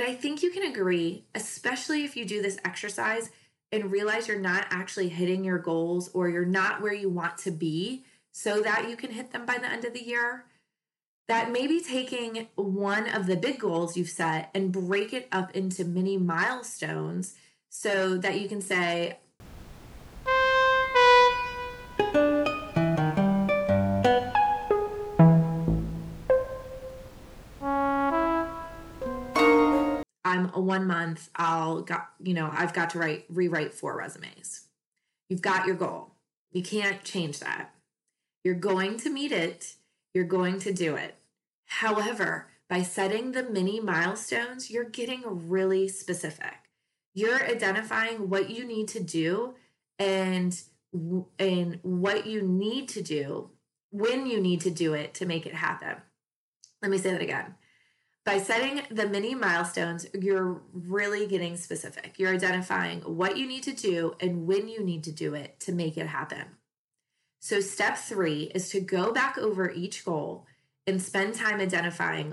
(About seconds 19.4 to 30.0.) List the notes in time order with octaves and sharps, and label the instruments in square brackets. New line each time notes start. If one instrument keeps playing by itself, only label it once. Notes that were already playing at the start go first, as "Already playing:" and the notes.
[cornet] C5
B4
[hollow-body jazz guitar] G#4
D4
D#5
E3
D#3
G3
D5
G2
B3
[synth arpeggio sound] G#5
G#4
E3
A1
C5
[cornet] C#4
E4
[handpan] B3 C5
[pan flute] D4 [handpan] D#4 D#5 F5 [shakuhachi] A#4 [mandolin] A#5 C#6
[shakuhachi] C#5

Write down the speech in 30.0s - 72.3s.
I'm a one month, I'll got, you know, I've got to write, rewrite four resumes. You've got your goal. You can't change that. You're going to meet it. You're going to do it. However, by setting the mini milestones, you're getting really specific. You're identifying what you need to do and and what you need to do when you need to do it to make it happen. Let me say that again. By setting the mini milestones, you're really getting specific. You're identifying what you need to do and when you need to do it to make it happen. So, step three is to go back over each goal and spend time identifying